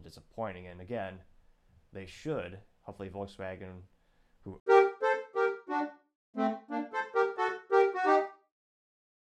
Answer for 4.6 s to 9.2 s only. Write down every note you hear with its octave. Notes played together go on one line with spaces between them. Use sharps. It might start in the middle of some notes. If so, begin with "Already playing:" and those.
G4 A#4
A4 C5
G4 A#4
D4 F#4
A3 C4
A#3 D4
A4 C5
G4 A#4
F#4 A4
G4 A#4
F#4
D#4 G4